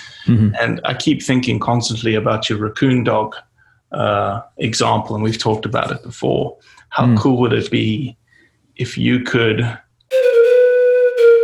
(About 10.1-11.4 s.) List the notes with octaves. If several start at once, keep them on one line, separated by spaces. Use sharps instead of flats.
C5
B4
A#4
B4
A#4